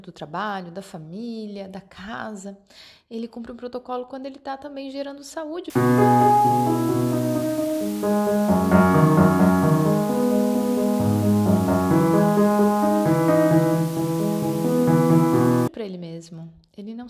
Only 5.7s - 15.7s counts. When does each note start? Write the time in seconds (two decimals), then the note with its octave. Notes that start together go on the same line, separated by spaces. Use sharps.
5.75 B2
5.98 G#4
6.21 G#4
6.44 B2
6.66 E4
6.89 B2
7.12 D#4
7.35 D#4
7.58 D#4
7.81 G#3
8.03 G#3
8.27 G#3
8.49 F#2
8.72 F#2
8.94 D#3
9.17 F#2
9.40 F#2
9.63 D#3
9.85 G#3
10.09 B3
10.31 G#3
10.55 B3
10.77 G#3
10.99 G#2
11.22 G#3
11.46 F#2
11.68 F#2
11.90 E3
12.13 G#3
12.37 G#3
12.59 G#3
12.82 D#4
13.06 E3
13.28 D#4
13.51 E3
13.73 E3
13.97 E3
14.19 G#3
14.42 E3
14.64 B3
14.87 E3
15.10 E3
15.33 B2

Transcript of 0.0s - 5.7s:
do trabalho, da família, da casa. Ele cumpre um protocolo quando ele está também gerando saúde